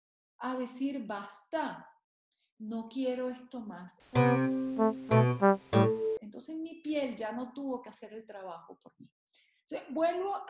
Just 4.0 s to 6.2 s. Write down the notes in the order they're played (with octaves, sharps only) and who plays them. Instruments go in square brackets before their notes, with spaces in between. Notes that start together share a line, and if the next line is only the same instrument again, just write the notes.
[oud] C3 [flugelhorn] B3
[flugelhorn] A3
[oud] B2 [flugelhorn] A3
[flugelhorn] G3
[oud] A2 [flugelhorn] G3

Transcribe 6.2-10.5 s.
Entonces mi piel ya no tuvo que hacer el trabajo por mí. vuelvo